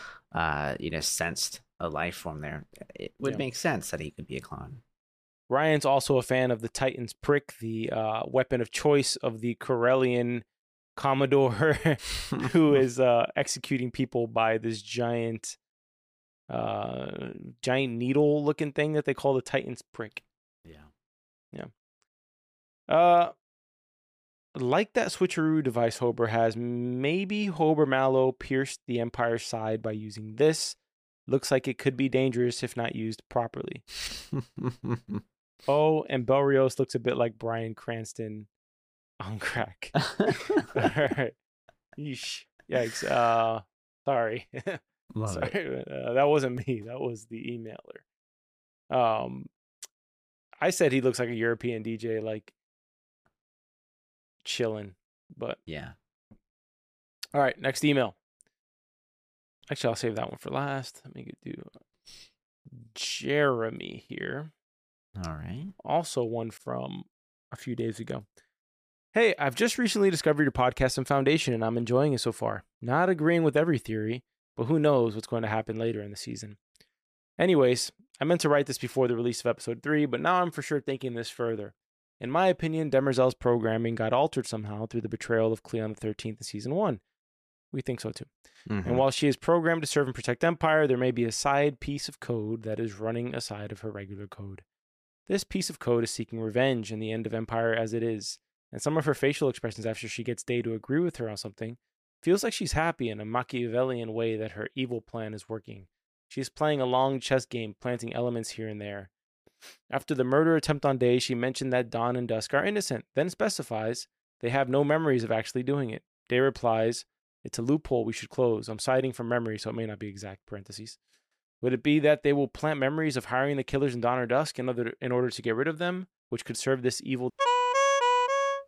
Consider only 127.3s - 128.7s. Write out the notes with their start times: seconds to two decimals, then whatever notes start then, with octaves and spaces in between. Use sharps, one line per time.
127.40 C#5
127.46 B4
127.74 C#5
128.01 B4
128.28 C#5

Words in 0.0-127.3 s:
uh you know sensed a life form there it would Yeah. make sense that he could be a clone Ryan's also a fan of the Titan's prick, the uh, weapon of choice of the Korellian Commodore, who is uh, executing people by this giant, uh, giant needle-looking thing that they call the Titan's prick. yeah Uh, like that switcheroo device Hober has, maybe Hober Mallow pierced the Empire's side by using this. Looks like it could be dangerous if not used properly. Oh, and Bel Riose looks a bit like Bryan Cranston on crack. All right. Yeesh. Yikes. Uh, sorry. Sorry, uh, that wasn't me. That was the emailer. Um, I said he looks like a European DJ, like chilling. But Yeah. all right, next email. Actually, I'll save that one for last. Let me do Jeremy here. All right. Also, one from a few days ago. Hey, I've just recently discovered your podcast and foundation, and I'm enjoying it so far. Not agreeing with every theory, but who knows what's going to happen later in the season. Anyways, I meant to write this before the release of episode 3, but now I'm for sure thinking this further. In my opinion, Demerzel's programming got altered somehow through the betrayal of Cleon the 13th in season 1. We think so too. Mhm. And while she is programmed to serve and protect Empire, there may be a side piece of code that is running aside of her regular code. This piece of code is seeking revenge in the end of Empire as it is, and some of her facial expressions after she gets Day to agree with her on something feels like she's happy in a Machiavellian way that her evil plan is working. She's playing a long chess game, planting elements here and there. After the murder attempt on Day, she mentioned that Dawn and Dusk are innocent, then specifies they have no memories of actually doing it. Day replies, It's a loophole we should close. I'm citing from memory, so it may not be exact parentheses. Would it be that they will plant memories of hiring the killers in Dawn or Dusk in order, in order to get rid of them, which could serve this evil